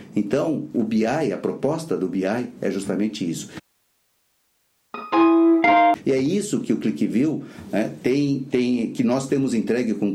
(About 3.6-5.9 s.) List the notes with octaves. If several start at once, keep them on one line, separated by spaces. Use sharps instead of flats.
D#6
E4 C5 G#5 D#6
D#4 A#4 C5 F5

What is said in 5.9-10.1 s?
E é isso que o ClickView né, tem, tem, que nós temos entregue com o